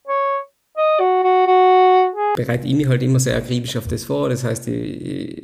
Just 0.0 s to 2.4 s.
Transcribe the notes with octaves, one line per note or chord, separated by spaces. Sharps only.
C#5
D#5
F#4
F#4
F#4
G#4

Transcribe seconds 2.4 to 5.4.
bereite ich mich halt immer sehr akribisch auf das vor. Das heißt, ich,